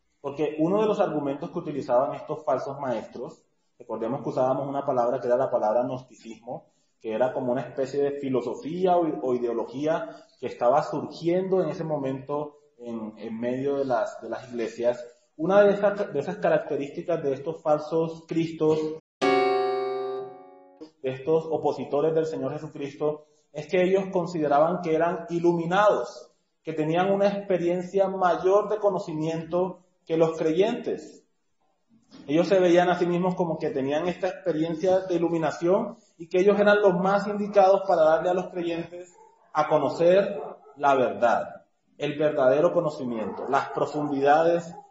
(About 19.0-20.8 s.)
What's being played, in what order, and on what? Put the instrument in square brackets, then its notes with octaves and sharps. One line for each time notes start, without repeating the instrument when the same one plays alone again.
[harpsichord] C3 [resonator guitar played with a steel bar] C#4 F#4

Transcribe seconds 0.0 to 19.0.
porque uno de los argumentos que utilizaban estos falsos maestros Recordemos que usábamos una palabra que era la palabra gnosticismo, que era como una especie de filosofía o, ideología que estaba surgiendo en ese momento en, medio de las, iglesias. Una de esas, de esas características de estos falsos cristos,